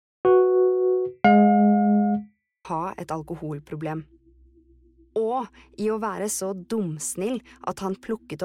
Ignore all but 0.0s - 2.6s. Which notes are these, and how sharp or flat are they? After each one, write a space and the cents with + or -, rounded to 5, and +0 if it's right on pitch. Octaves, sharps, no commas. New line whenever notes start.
F#4 +0 B4 +0
G#3 +0 F5 +40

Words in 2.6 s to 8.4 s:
ha et alkoholproblem. Og i å være så dumsnill at han plukket